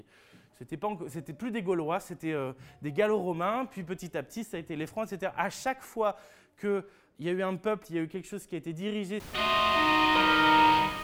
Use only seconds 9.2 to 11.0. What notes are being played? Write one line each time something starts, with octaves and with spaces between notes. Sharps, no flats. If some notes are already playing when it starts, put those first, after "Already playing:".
A3 F#4 C5 D#5
D#4
G3 B3 A#4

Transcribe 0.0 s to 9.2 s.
c'était plus des Gaulois, c'était euh, des Gallo-Romains, puis petit à petit, ça a été les Francs, etc. À chaque fois qu'il y a eu un peuple, il y a eu quelque chose qui a été dirigé